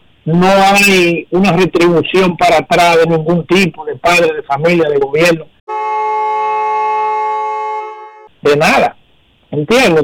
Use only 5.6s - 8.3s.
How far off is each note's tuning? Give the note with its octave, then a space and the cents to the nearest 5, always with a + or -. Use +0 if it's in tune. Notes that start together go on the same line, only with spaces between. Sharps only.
F#4 +0 A4 -40 C#5 -35